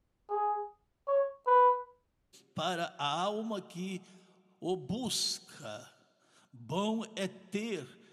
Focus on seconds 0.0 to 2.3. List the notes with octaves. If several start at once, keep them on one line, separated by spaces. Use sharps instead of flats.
G#4
C#5
B4